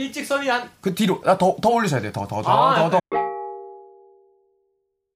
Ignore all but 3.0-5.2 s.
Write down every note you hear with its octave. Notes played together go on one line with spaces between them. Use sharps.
G4 A#4 F5 G#5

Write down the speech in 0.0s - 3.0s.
일직선이 한 그 뒤로 아, 더, 더 올리셔야 돼요. 더, 더, 더, 아, 더, 더.